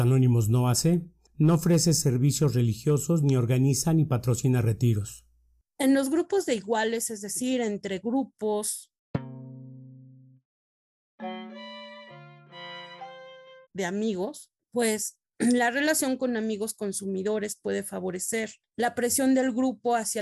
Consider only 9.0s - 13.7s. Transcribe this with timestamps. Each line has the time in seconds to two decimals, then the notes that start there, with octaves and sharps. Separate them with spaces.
9.14 C3 A#3
11.20 F#3 A3 C#5 F#5
11.52 D5 B5
12.10 D3 F4
12.49 F3 B5
13.01 C5 G5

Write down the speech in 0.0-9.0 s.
Anónimos no hace? No ofrece servicios religiosos ni organiza ni patrocina retiros. En los grupos de iguales, es decir, entre grupos